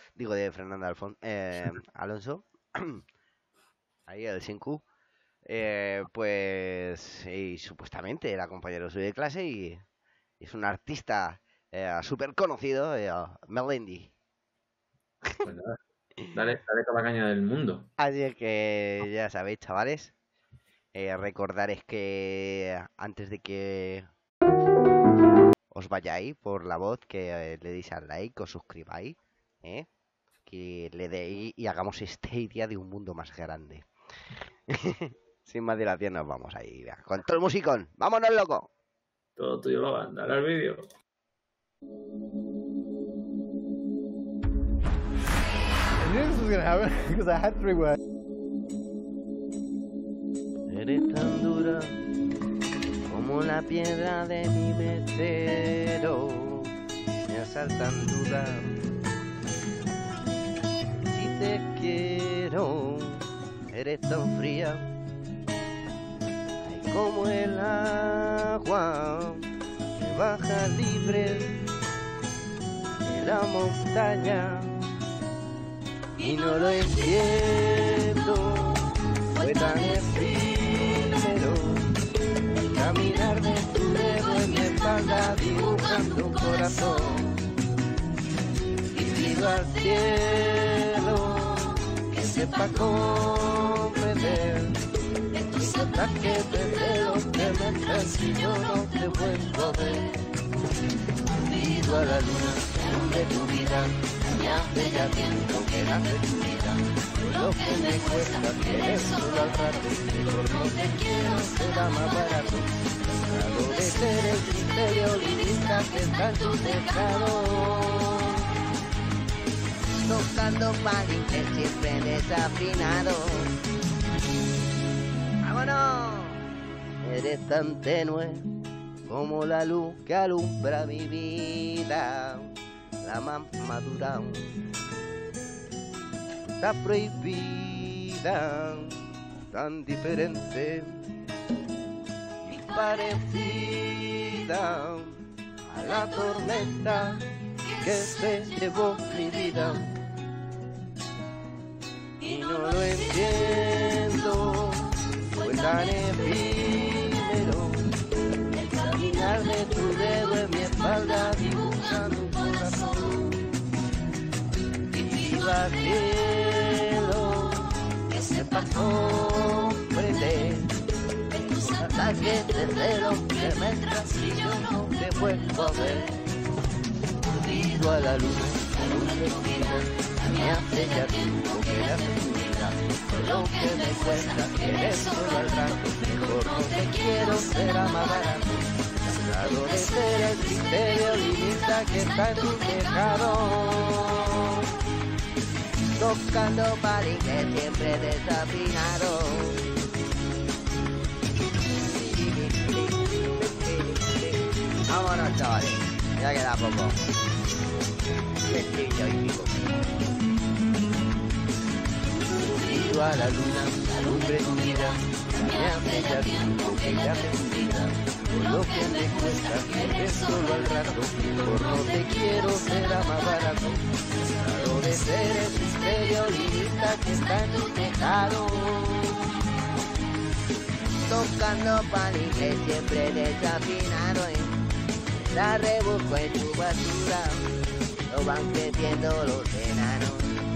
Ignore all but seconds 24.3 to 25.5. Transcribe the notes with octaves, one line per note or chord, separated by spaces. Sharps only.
F4
D#3 F#4
G4
B3
F#4
A2 E4
E4
F4
A2 G4